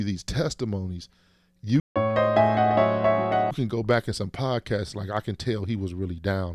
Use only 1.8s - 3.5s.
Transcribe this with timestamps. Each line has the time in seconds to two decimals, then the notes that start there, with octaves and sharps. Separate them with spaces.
1.96 A2 C#5
2.16 C5 D#5
2.36 A2 E5 G#5
2.57 D#5 F#5
2.71 D#5
2.77 F#3 C#5 E5
3.04 C#5 E5
3.18 F#3
3.31 D#5 F#5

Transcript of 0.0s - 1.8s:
these testimonies, you